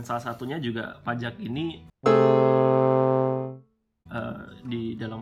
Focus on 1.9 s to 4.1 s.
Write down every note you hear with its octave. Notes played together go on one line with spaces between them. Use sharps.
C3 A3 G#4 E6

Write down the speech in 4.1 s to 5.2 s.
uh, di dalam